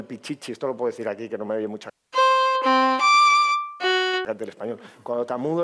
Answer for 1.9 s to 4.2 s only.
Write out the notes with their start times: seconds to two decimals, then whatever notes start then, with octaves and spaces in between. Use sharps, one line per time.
2.15 C5
2.63 C4
3.01 D6
3.81 F#4